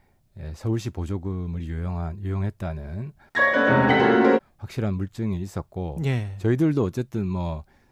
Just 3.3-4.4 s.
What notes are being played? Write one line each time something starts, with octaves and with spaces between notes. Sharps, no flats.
C#5 C#6 G#6 A#6
A3 B3 C#4 B4 D5
E2 C3 G#3 C#4
A1 G4 A4 F#5 G5 B6
A3 A#3 F4 F#4 A4
C#4 G#4 A#4 C5